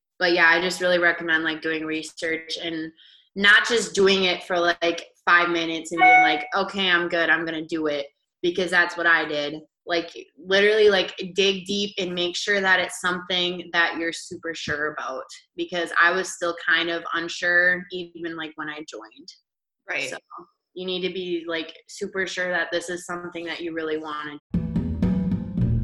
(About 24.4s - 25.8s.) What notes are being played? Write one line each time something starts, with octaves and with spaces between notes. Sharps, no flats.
E3
E2
E3 F#3
F3
D1 A#2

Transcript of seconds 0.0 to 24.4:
but yeah i just really recommend like doing research and not just doing it for like five minutes and being like okay i'm good i'm gonna do it because that's what i did. Like literally like dig deep and make sure that it's something that you're super sure about because i was still kind of unsure even like when i joined. Right. So you need to be like super sure that this is something that you really want